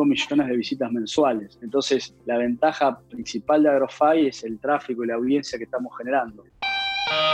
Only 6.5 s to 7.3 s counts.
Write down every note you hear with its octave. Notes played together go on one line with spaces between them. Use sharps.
G5
A#4 D#5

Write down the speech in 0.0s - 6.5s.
millones de visitas mensuales. Entonces, la ventaja principal de Agrofy es el tráfico y la audiencia que estamos generando.